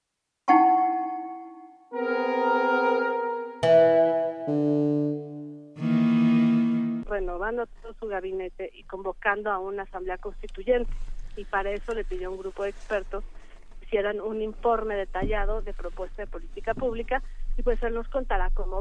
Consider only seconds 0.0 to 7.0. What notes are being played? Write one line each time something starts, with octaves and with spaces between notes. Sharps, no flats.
D#4 E4 F#5 G5 A5 C#6
B3 C4 G#4 A#4
E3
D3
D#3 E3 A#3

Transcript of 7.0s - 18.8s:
renovando todo su gabinete y convocando a una asamblea constituyente. y para eso le pidió a un grupo de expertos que hicieran un informe detallado de propuesta de política pública y pues él nos contará cómo